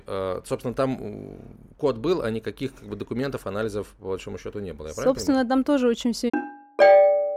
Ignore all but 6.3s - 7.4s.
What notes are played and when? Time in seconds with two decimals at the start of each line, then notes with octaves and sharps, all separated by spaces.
6.33 D4
6.79 A4 D5 G5